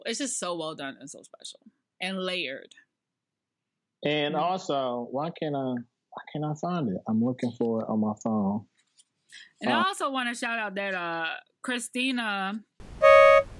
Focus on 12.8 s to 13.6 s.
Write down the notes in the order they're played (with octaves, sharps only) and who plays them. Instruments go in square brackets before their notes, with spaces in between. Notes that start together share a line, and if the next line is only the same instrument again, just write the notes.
[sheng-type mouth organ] C#5 D#5